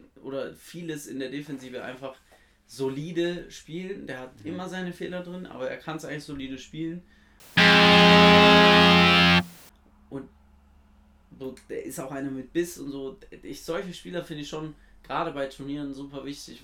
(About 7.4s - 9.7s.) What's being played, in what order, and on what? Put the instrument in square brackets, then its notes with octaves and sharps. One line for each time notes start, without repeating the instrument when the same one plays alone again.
[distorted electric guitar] F2 [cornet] G#3